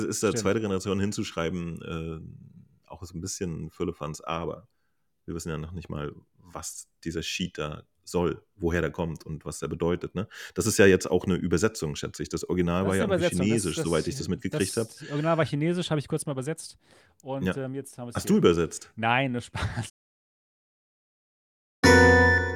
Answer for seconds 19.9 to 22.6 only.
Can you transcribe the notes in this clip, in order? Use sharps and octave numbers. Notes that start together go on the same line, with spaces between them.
F2 B3 F#4 A#4 B4 A6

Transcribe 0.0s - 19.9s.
ist, ist da zweite Generation hinzuschreiben äh, auch so ein bisschen Füllefanz, aber wir wissen ja noch nicht mal, was dieser Sheet da soll, woher der kommt und was der bedeutet. Ne? Das ist ja jetzt auch eine Übersetzung, schätze ich. Das Original Das war ja Übersetzung. Das- chinesisch, das- soweit ich das mitgekriegt habe. Das Original war chinesisch, habe ich kurz mal übersetzt. Und Ja. ähm, jetzt haben wir es Hast du übersetzt? Nein, das Spaß.